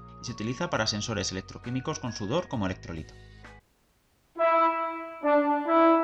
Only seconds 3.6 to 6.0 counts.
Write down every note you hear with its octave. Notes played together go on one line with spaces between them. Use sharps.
E4
D4
E4